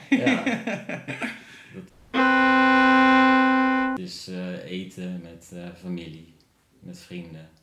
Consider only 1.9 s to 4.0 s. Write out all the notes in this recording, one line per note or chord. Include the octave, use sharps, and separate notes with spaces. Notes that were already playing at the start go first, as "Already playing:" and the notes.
C4 B4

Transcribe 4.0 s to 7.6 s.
is eten met familie, met vrienden.